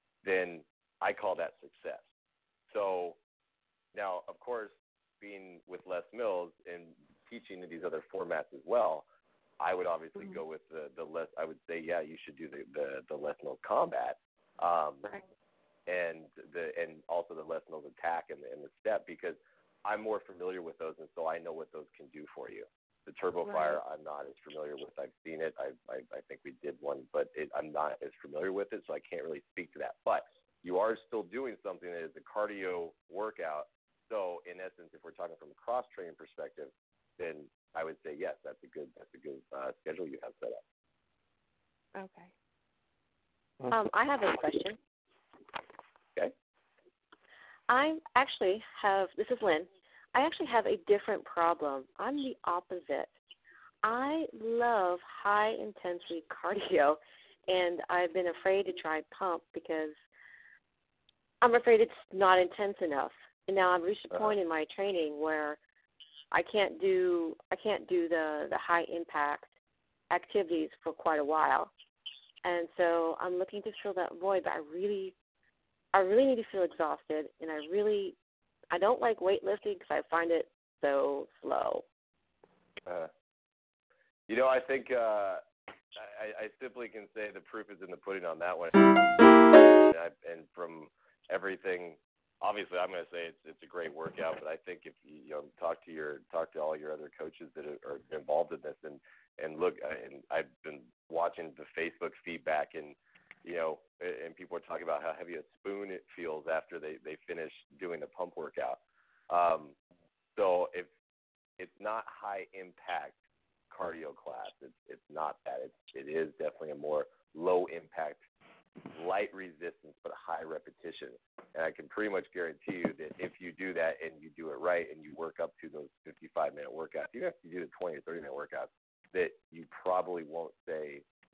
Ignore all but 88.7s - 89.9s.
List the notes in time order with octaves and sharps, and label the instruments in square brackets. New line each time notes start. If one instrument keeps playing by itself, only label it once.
[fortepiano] G3 E4
F5
A#3 E4 G4
D#4 F#4 G#4 C#5 D#5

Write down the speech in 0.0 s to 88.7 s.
then I call that success. So now, of course, being with Les Mills and teaching in these other formats as well, I would obviously Mhm. go with the the less. I would say, yeah, you should do the the, the Les Mills combat, um, Right. And the and also the Les Mills attack and the, and the step because I'm more familiar with those, and so I know what those can do for you. The Turbo Right. Fire, I'm not as familiar with. I've seen it. I I, I think we did one, but it, I'm not as familiar with it, so I can't really speak to that. But you are still doing something that is a cardio workout. So in essence, if we're talking from a cross training perspective, then I would say yes, that's a good that's a good uh, schedule you have set up. Okay. Um, I have a question. I actually have, this is Lynn, I actually have a different problem. I'm the opposite. I love high intensity cardio, and I've been afraid to try pump because I'm afraid it's not intense enough. And now I've reached a point in my training where I can't do I can't do the the high impact activities for quite a while. And so I'm looking to fill that void, but I really I really need to feel exhausted and I really I don't like weightlifting because I find it so slow. Uh, you know, I think uh, I, I simply can say the proof is in the pudding on that one.